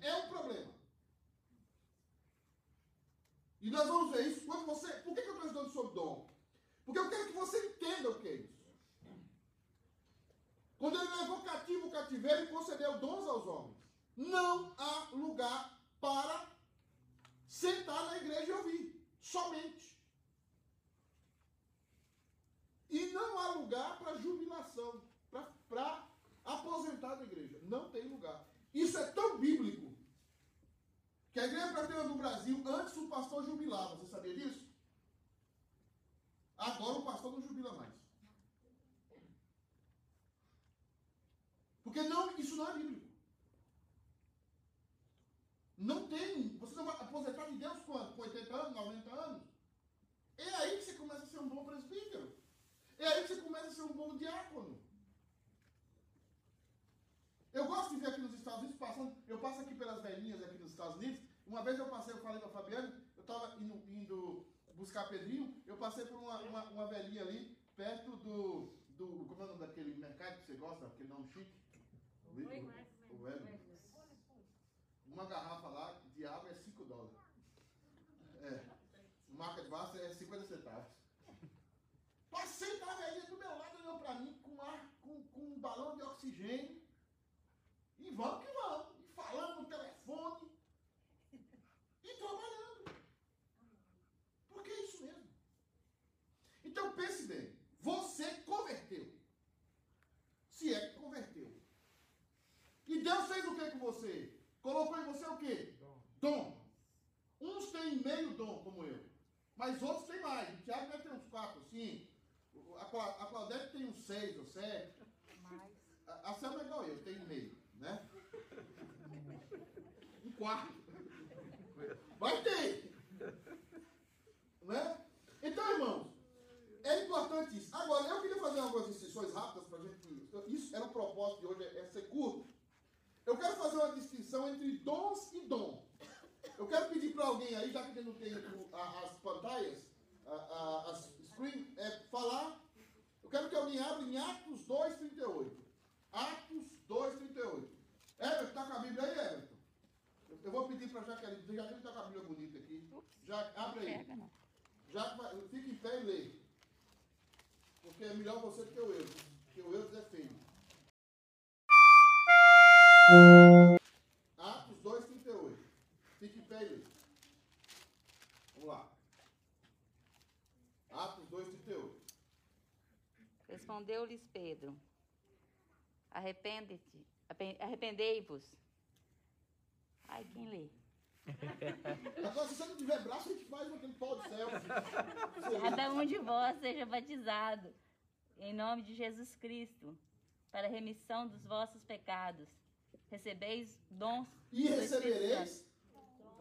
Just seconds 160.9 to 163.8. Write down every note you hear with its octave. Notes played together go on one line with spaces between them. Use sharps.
D6
F5
F3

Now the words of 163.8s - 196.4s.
Atos 2,38. Fique em pé lê. Vamos lá. Atos 2,38. Respondeu-lhes Pedro: Arrepende-te, arrependei-vos. Ai, quem lê? Agora, se você não tiver braço, a gente faz aquele pau do céu. Cada um de vós seja batizado em nome de Jesus Cristo, para a remissão dos vossos pecados. Recebeis dons. E recebereis